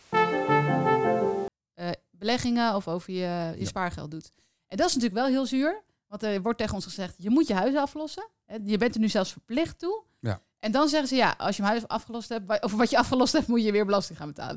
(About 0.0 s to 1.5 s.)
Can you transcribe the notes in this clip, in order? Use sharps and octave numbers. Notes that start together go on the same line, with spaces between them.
F3 A4
D4 G4 C5
D3 A4
F3 C4 F4 C5
C3 A4
A3 F4 A4 C5
G3